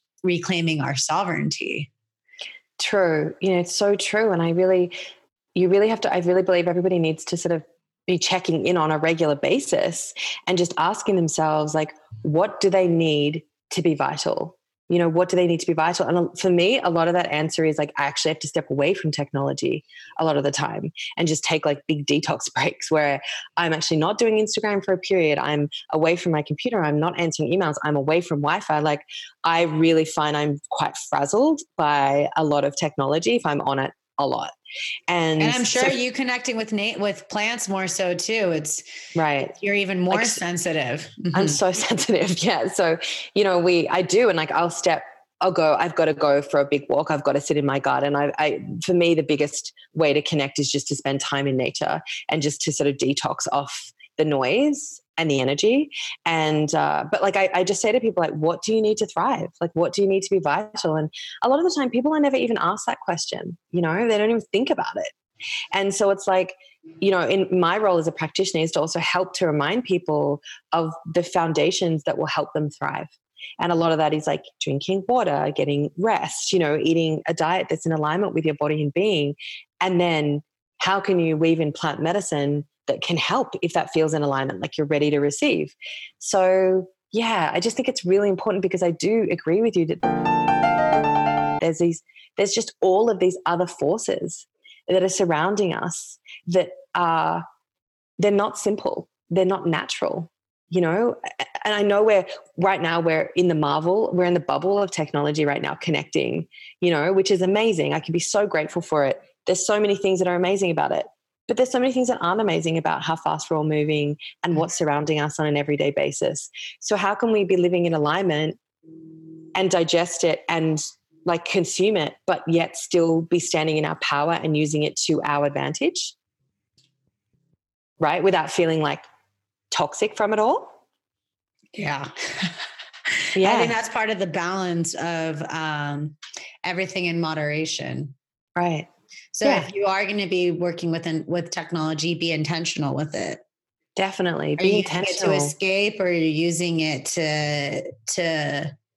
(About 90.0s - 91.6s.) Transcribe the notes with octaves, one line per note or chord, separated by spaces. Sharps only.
D3 F3 A#3 G5
A5
G5
F5
D#5
D3 A3 G5
A5
G5
F5
G5